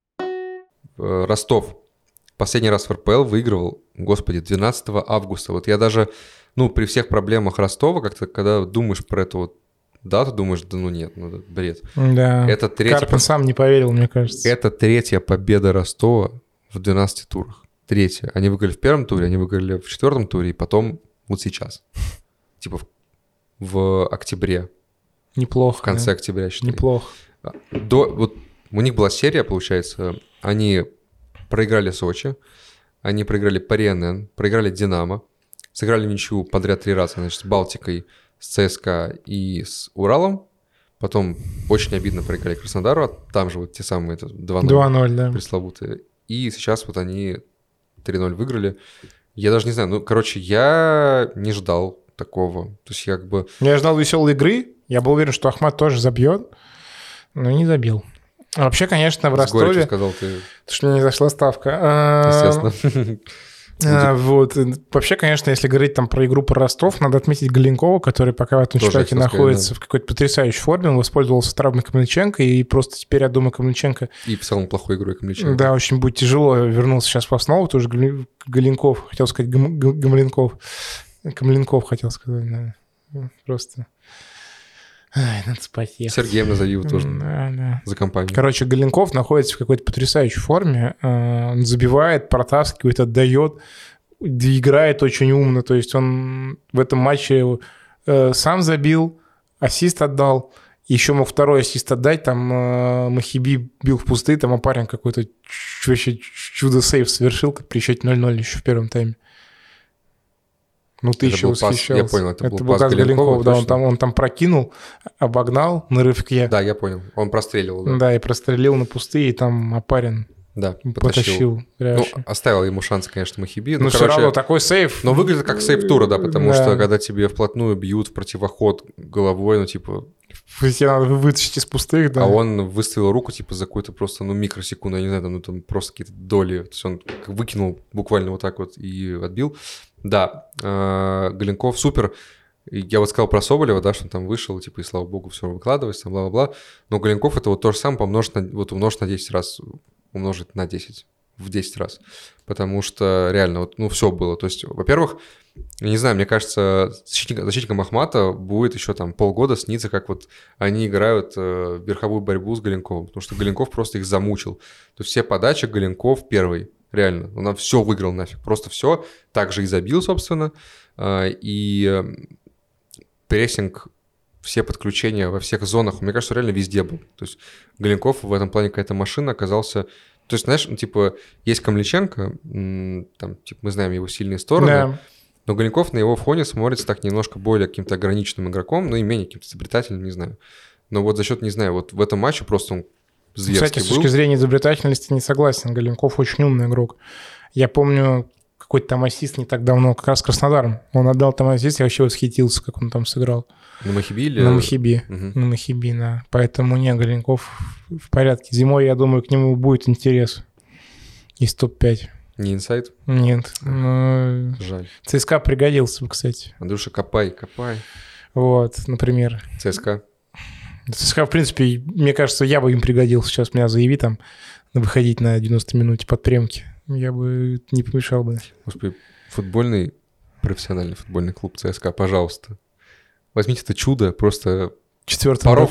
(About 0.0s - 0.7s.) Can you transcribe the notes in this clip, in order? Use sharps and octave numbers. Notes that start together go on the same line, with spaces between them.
F#4